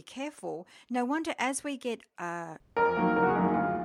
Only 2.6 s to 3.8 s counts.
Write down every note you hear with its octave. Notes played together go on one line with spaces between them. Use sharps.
F2 A#4
D#3 F#3 A#3
F#1 A#4
F#4
G#4
F#2 D#3 F#3 A#3
D2 F4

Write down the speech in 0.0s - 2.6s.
careful. No wonder as we get uh,